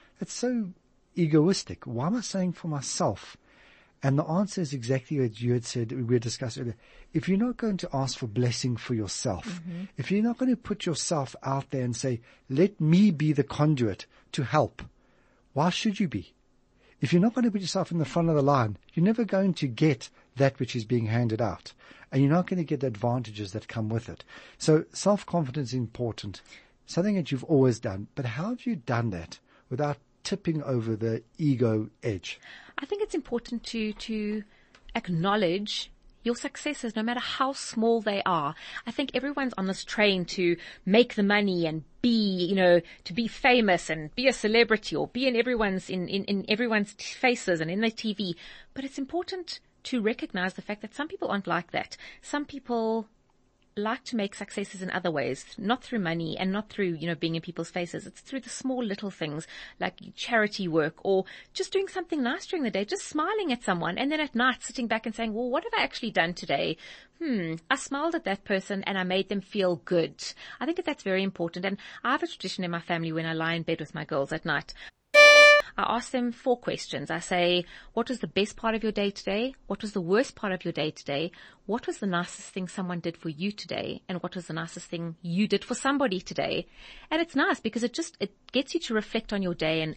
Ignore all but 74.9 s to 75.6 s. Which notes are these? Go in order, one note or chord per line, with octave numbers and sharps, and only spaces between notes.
D5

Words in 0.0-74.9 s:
that's so egoistic. Why am I saying for myself? And the answer is exactly what you had said, we had discussed earlier. If you're not going to ask for blessing for yourself, mm-hmm. if you're not going to put yourself out there and say, let me be the conduit to help, why should you be? If you're not going to put yourself in the front of the line, you're never going to get that which is being handed out. And you're not going to get the advantages that come with it. So self-confidence is important. Something that you've always done. But how have you done that without tipping over the ego edge? I think it's important to, to acknowledge your successes, no matter how small they are. I think everyone's on this train to make the money and be, you know, to be famous and be a celebrity or be in everyone's, in, in, in everyone's faces and in their TV. But it's important to recognize the fact that some people aren't like that. Some people like to make successes in other ways, not through money and not through, you know, being in people's faces. It's through the small little things like charity work or just doing something nice during the day, just smiling at someone and then at night sitting back and saying, well, what have I actually done today? Hmm, I smiled at that person and I made them feel good. I think that that's very important. And I have a tradition in my family when I lie in bed with my girls at night.